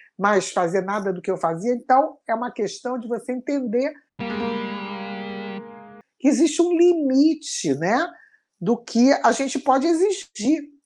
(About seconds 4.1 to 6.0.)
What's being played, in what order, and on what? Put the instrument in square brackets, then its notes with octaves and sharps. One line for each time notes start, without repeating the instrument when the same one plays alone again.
[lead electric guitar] G3 [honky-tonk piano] A#3
[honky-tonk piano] G#3
A#3